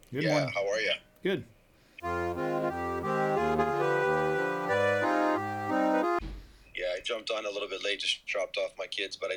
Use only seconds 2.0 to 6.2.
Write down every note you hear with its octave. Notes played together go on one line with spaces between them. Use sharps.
F2 F4
D#3 G#3 C4 F4
F4
F2 G4
D#3 G#3 C4 G4
D#2 F4 G#4
F4 G#4
D3 F3
G4 B4
D#2
D3 F3
G#2 B4 D5
G3 C4 D#4 F4 G#4
G#2 G4
G3 C4 D#4
B4
F4 G#4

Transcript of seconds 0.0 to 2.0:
Good yeah, morning. How are you? Good.